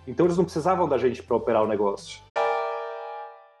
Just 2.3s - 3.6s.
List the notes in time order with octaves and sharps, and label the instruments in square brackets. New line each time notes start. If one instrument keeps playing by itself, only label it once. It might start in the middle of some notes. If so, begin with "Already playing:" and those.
[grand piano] A#4 D5 E5 G5 G#5 B5